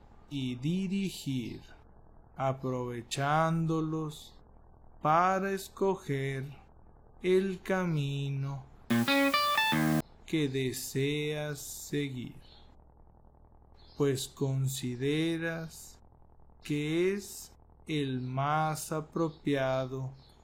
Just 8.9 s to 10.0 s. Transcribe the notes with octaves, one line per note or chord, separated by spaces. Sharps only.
A#2
C#4
D5
A5
D#2